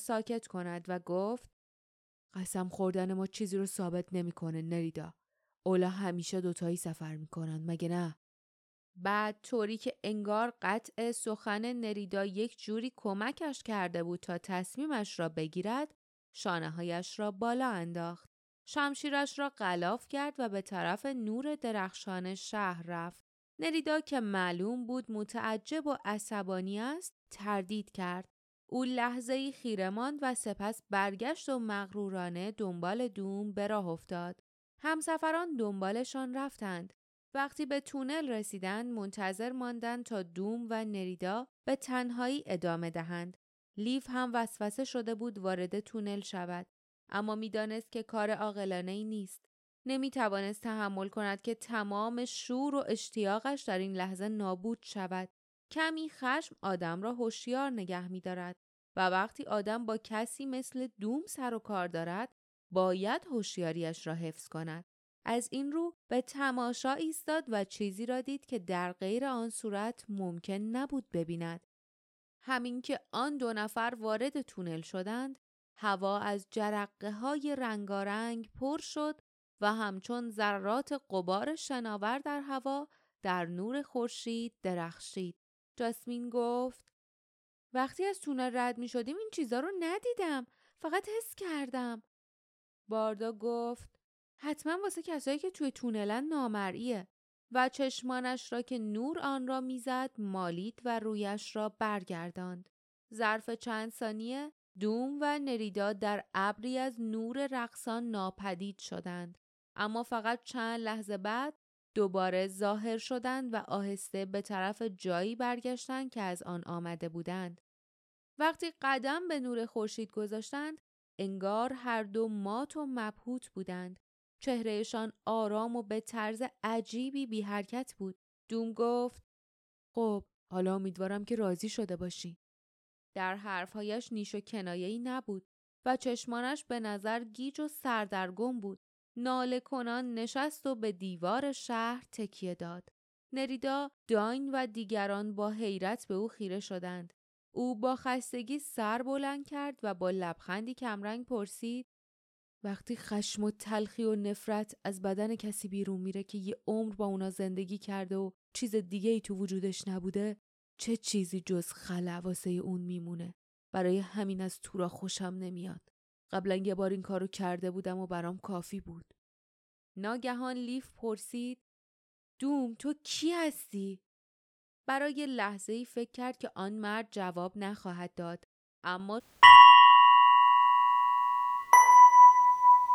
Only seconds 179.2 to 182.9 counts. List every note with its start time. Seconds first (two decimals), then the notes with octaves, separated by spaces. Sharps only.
179.43 B5 C#6 A#6 B6 F7 F#7
181.73 B5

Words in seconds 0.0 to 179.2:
ساکت کند و گفت قسم خوردن ما چیزی رو ثابت نمی‌کنه نریدا. اولا همیشه دوتایی سفر می‌کنن مگه نه؟ بعد طوری که انگار قطع سخن نریدا یک جوری کمکش کرده بود تا تصمیمش را بگیرد شانه هایش را بالا انداخت. شمشیرش را غلاف کرد و به طرف نور درخشان شهر رفت نریدا که معلوم بود متعجب و عصبانی است تردید کرد او لحظه ای خیره ماند و سپس برگشت و مغرورانه دنبال دوم به راه افتاد. همسفران دنبالشان رفتند. وقتی به تونل رسیدند منتظر ماندند تا دوم و نریدا به تنهایی ادامه دهند. لیف هم وسوسه شده بود وارد تونل شود. اما می‌دانست که کار عاقلانه ای نیست. نمی توانست تحمل کند که تمام شور و اشتیاقش در این لحظه نابود شود. کمی خشم آدم را هوشیار نگه می دارد و وقتی آدم با کسی مثل دوم سر و کار دارد باید هوشیاریش را حفظ کند. از این رو به تماشا ایستاد و چیزی را دید که در غیر آن صورت ممکن نبود ببیند. همین که آن دو نفر وارد تونل شدند، هوا از جرقه های رنگارنگ پر شد و همچون ذرات قبار شناور در هوا در نور خورشید درخشید. جاسمین گفت وقتی از تونل رد می شدیم این چیزا رو ندیدم فقط حس کردم باردا گفت حتما واسه کسایی که توی تونلن نامرئیه و چشمانش را که نور آن را می‌زد مالید و رویش را برگرداند ظرف چند ثانیه دوم و نریدا در ابری از نور رقصان ناپدید شدند اما فقط چند لحظه بعد دوباره ظاهر شدند و آهسته به طرف جایی برگشتند که از آن آمده بودند. وقتی قدم به نور خورشید گذاشتند، انگار هر دو مات و مبهوت بودند. چهرهشان آرام و به طرز عجیبی بی حرکت بود. دوم گفت: خب، حالا امیدوارم که راضی شده باشی. در حرفهایش نیش و کنایه‌ای نبود و چشمانش به نظر گیج و سردرگم بود. ناله کنان نشست و به دیوار شهر تکیه داد. نریدا، داین و دیگران با حیرت به او خیره شدند. او با خستگی سر بلند کرد و با لبخندی کمرنگ پرسید وقتی خشم و تلخی و نفرت از بدن کسی بیرون میره که یه عمر با اونا زندگی کرده و چیز دیگه ای تو وجودش نبوده چه چیزی جز واسه اون میمونه برای همین از تورا خوشم نمیاد قبلا یه بار این کارو کرده بودم و برام کافی بود. ناگهان لیف پرسید دوم تو کی هستی؟ برای لحظه ای فکر کرد که آن مرد جواب نخواهد داد. اما